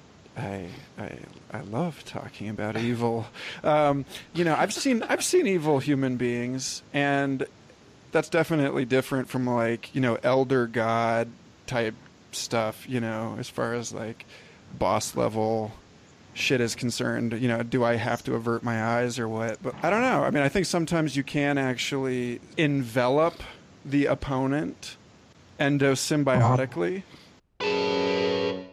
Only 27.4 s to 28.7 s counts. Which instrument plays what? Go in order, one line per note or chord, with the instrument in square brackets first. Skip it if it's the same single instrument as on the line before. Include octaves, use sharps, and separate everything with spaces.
[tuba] F#2 [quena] G#4 [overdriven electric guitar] B4 A5